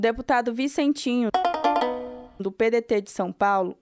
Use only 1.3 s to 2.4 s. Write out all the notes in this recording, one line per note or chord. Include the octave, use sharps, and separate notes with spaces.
F#4
F4
D#4
D4 F4
F4
B3 D#4